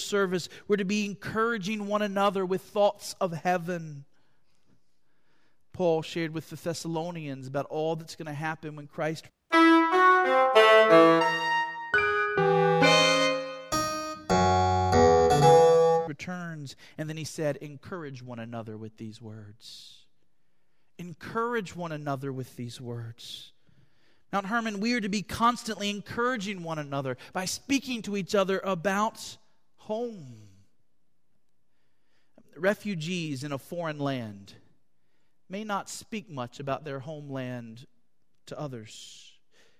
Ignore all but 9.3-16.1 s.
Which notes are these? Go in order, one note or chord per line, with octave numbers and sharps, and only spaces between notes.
E4
F#4
C4
A3
E3
A#5
G#4 F#6 D7
E3 G4
C#4 C5 D#5 F#6 D7
D#4
F#2
E2
D3
E3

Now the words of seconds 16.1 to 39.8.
returns, and then he said, Encourage one another with these words. Encourage one another with these words. Mount Hermon, we are to be constantly encouraging one another by speaking to each other about home. Refugees in a foreign land may not speak much about their homeland to others,